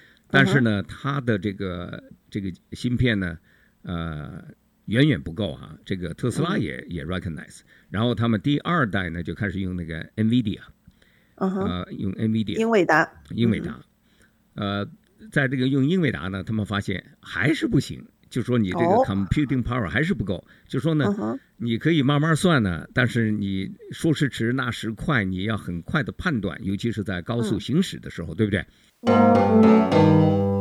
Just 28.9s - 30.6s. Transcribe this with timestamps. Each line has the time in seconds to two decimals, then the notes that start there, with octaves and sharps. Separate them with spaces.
29.06 G#2 A#3
29.35 G2
29.49 A3
29.63 F#2
29.92 G2 D#3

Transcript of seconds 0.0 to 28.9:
但是呢，它的这个这个芯片呢，呃，远远不够哈。这个特斯拉也也 recognize，然后他们第二代呢就开始用那个 NVIDIA，呃，用 NVIDIA，英伟达，英伟达，呃。在这个用英伟达呢，他们发现还是不行，就说你这个 computing power 还是不够，就说呢，你可以慢慢算呢，但是你说时迟那时快，你要很快的判断，尤其是在高速行驶的时候，对不对？